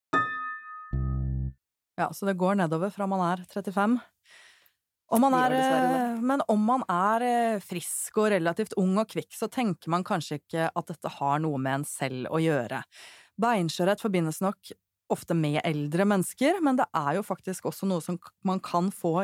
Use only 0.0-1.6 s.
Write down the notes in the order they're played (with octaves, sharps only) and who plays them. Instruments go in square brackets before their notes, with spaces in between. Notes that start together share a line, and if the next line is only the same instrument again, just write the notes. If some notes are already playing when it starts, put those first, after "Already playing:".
[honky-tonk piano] D#6 A6
[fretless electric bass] C2